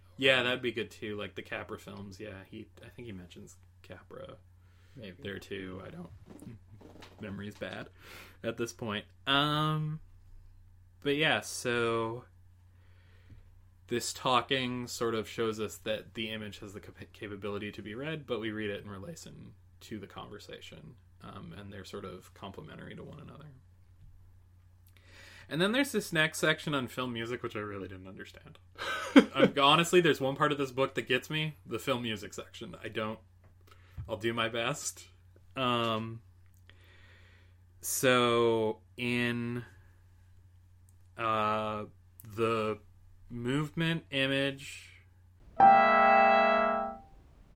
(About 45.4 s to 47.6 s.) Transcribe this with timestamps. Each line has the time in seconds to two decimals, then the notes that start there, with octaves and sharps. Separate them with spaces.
45.60 G#3 A#3 E5 G5